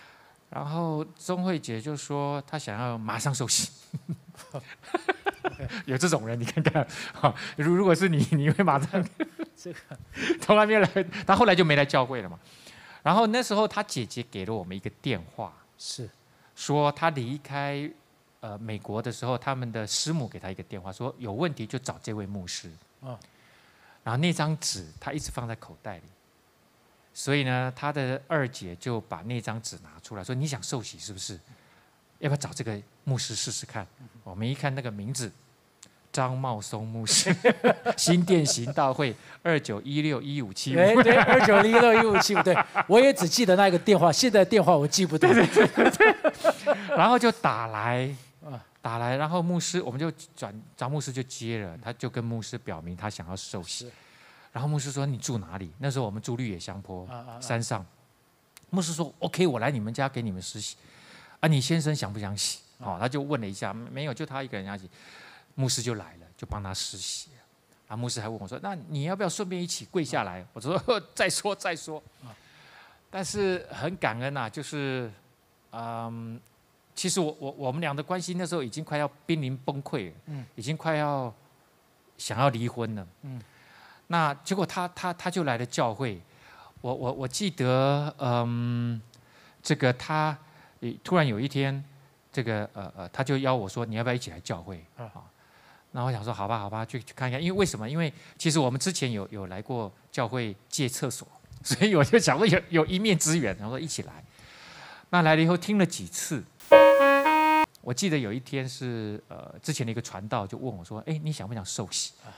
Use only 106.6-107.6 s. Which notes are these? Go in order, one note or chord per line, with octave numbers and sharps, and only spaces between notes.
D#4 C#5
C#4
D#4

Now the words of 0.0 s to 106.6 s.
然后钟慧姐就说她想要马上受洗。有这种人，你看看， 哈，如如果是你， 你会马上这个从来没有来，他后来就没来教会了嘛。然后那时候他姐姐给了我们一个电话，是说他离开呃美国的时候，他们的师母给他一个电话，说有问题就找这位牧师。嗯然后那张纸他一直放在口袋里，所以呢，他的二姐就把那张纸拿出来，说你想受洗是不是？要不要找这个牧师试试看？我们一看那个名字，张茂松牧师，新店行道会二九一六一五七五。哎对，二九一六一五七五，对我也只记得那个电话，现在电话我记不得。然后就打来啊，打来，然后牧师我们就转张牧师就接了，他就跟牧师表明他想要受洗，然后牧师说你住哪里？那时候我们住绿野香坡山上，牧师说 OK，我来你们家给你们实习，啊，你先生想不想洗？哦，他就问了一下，没有，就他一个人要洗，牧师就来了，就帮他施洗。啊牧师还问我说：“那你要不要顺便一起跪下来？”我说：“再 说再说。”但是很感恩呐、就是，嗯，其实我我我们俩的关系那时候已经快要濒临崩溃了，嗯已经快要想要离婚了，嗯那结果他他他就来了教会，我我我记得，嗯，这个他呃突然有一天，这个呃呃，他就邀我说，你要不要一起来教会啊啊？那我想说，好吧，好吧，去去看一看。因为为什么？因为其实我们之前有有来过教会借厕所，所以我就想说有有一面之缘，然后说一起来。那来了以后听了几次，